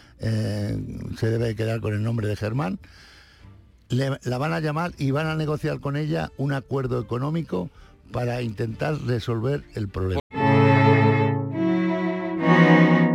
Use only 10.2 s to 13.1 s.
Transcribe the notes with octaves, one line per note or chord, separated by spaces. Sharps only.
A2 C#3 A4
F#3 E4
E3 F3 B3 C#4 D#4 F#4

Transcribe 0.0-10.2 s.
eh, se debe quedar con el nombre de Germán, la van a llamar y van a negociar con ella un acuerdo económico para intentar resolver el problema.